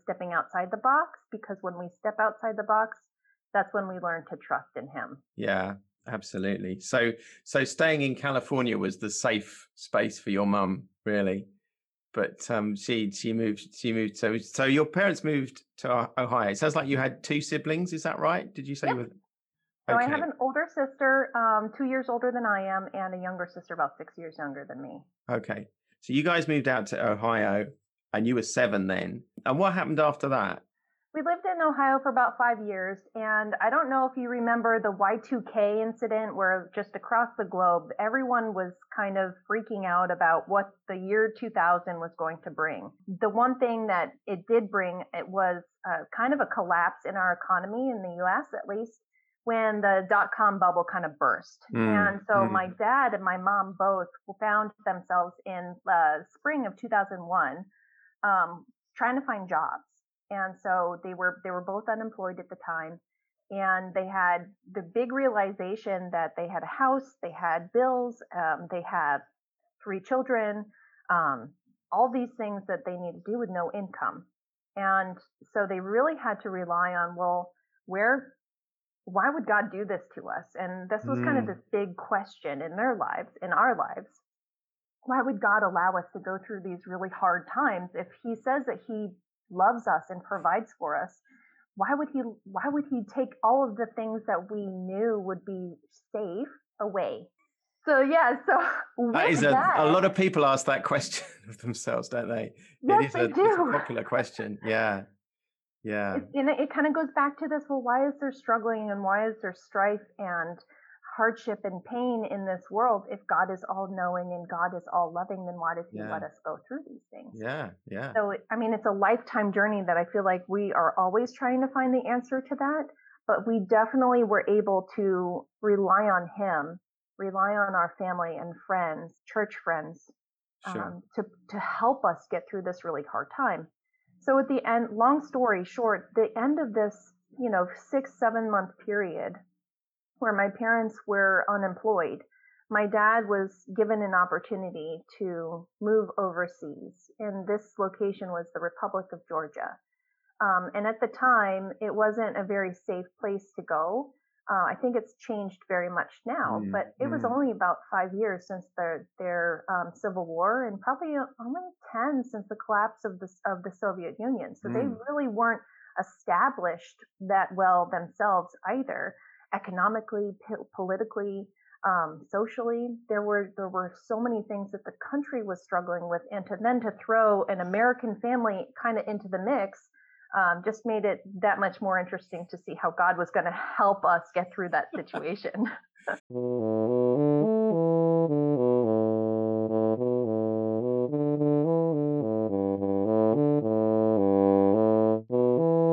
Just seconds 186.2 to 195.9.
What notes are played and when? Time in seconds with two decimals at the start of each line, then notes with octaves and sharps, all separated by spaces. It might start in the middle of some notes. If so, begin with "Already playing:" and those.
186.31 B2
186.60 A2
186.87 B2
187.16 D3
187.44 A3
187.72 E3
188.29 D3
188.57 B2
188.84 A2
189.69 A2
189.97 B2
190.25 A2
190.81 B2
191.09 D3
191.37 D3
191.65 E3
191.94 D3
192.22 A2
192.49 G2
192.78 G2
193.05 A2
193.34 D3
193.62 A2
194.18 G2
194.74 A2
195.31 B2
195.58 E3